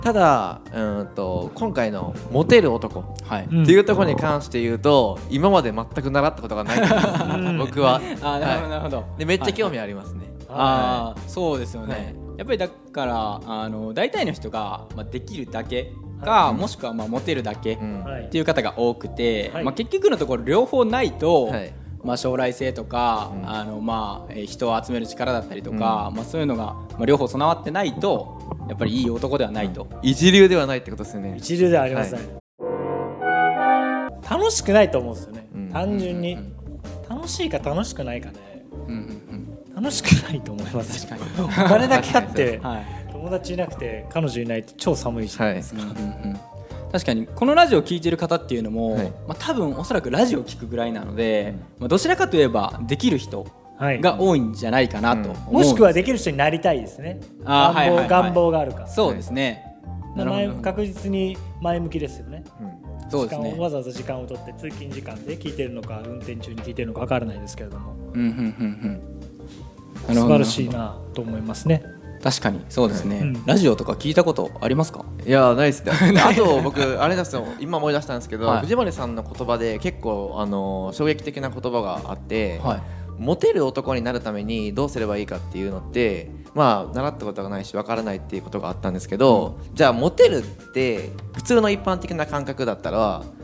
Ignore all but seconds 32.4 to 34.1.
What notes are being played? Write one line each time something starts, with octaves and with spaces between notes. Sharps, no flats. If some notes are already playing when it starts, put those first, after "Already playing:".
F#1 D3 A#3 F4 B4
E2 G#4 F#5
C4 D#4 D5 G5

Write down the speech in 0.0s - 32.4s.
ただうんと今回のモテる男はい、うんっていうところに関して言うと今まで全く習ったことがない僕は。あーなるほどなるほど、でめっちゃ興味、味ありますね、ああそうですよね、はいやっぱりだからあの大体の人が、まあ、できるだけか、もしくはまあモテるだけうん。はい。っていう方が多くて、はい。まあ、結局のところ両方ないと、はい。まあ、将来性とか、うん。あのまあ、えー人を集める力だったりとか、まあ、そういうのが、まあ、両方備わってないとやっぱりいい男ではないと、一流ではないってことですよね。一流ではありません、